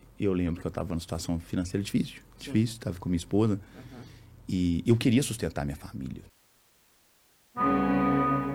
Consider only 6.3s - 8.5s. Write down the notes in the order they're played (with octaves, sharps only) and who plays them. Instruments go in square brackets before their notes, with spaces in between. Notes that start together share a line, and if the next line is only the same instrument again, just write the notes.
[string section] C2 C#3 [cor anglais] B3